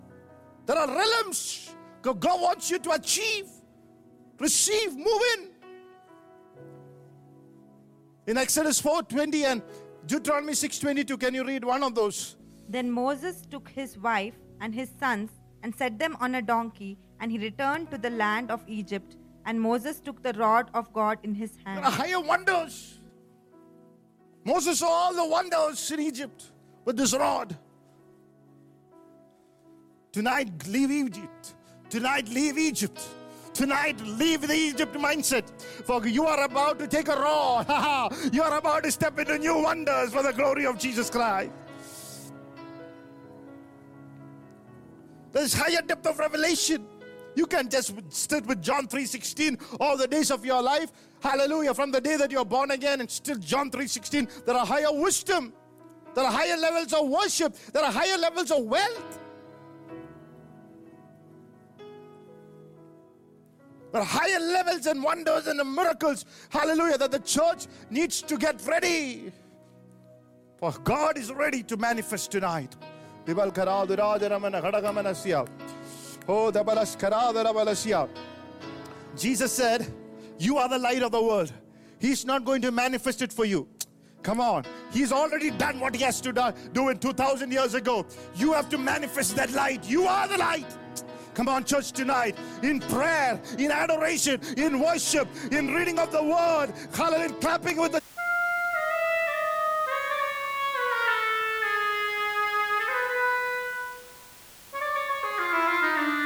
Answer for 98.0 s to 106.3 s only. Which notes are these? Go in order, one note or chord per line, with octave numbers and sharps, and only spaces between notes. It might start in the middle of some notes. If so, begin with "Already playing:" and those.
F5
D#5
E5
D5
D#5
C5
C#5
D5
C#5
B4
A#4
A4
G#4
A4
C5
B4
B4
C#5
D5
C#5
C#5
G#4
F4
E4
F4
D#4
D4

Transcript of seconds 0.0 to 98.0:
There are realms God wants you to achieve, receive, move in. In Exodus 4 20 and Deuteronomy 6:22 can you read one of those? Then Moses took his wife and his sons and set them on a donkey and he returned to the land of Egypt and Moses took the rod of God in his hand. There are higher wonders. Moses saw all the wonders in Egypt with this rod. Tonight leave Egypt. Tonight leave Egypt. Tonight, leave the Egypt mindset. For you are about to take a rod. you are about to step into new wonders for the glory of Jesus Christ. There's higher depth of revelation. You can just sit with John 3:16 all the days of your life. Hallelujah. From the day that you're born again and still John 3:16, there are higher wisdom. There are higher levels of worship. There are higher levels of wealth. Are higher levels and wonders and miracles, hallelujah, that the church needs to get ready. For God is ready to manifest tonight. Oh, Jesus said, You are the light of the world. He's not going to manifest it for you. Come on. He's already done what he has to do in 2000 years ago. You have to manifest that light. You are the light. Come on, church, tonight. In prayer, in adoration, in worship, in reading of the word, hallelujah, clapping with the